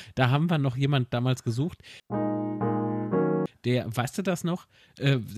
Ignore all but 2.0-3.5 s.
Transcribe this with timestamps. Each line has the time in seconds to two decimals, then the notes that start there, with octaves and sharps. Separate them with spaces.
2.10 A#2 G#3 D#4
2.61 A#2 G#3 D#4
3.11 D#3 F#3 A#3 C#4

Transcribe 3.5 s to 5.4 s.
der, weißt du das noch, äh,